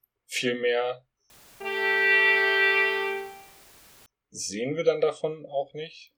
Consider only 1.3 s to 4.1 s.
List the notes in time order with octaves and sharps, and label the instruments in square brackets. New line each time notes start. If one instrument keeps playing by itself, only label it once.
[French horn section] A3 G4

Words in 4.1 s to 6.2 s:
sehen wir dann davon auch nicht.